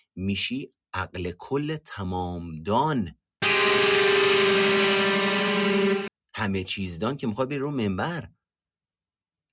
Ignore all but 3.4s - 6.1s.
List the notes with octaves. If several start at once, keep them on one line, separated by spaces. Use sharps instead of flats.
G3 G#3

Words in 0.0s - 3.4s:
میشی عقل کل تمامدان